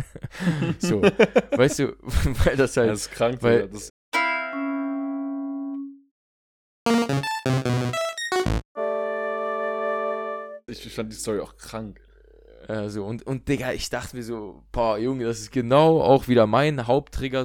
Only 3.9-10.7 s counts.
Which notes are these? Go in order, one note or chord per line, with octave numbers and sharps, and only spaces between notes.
C4 E4 F5
C#4
A#3
C#3
A5
C3
B2
E5
A#6
F#4
A1
A3 G4 D5